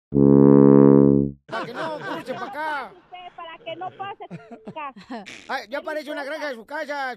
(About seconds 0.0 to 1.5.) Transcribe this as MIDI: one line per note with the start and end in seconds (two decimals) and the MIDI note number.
0.15 1.27 37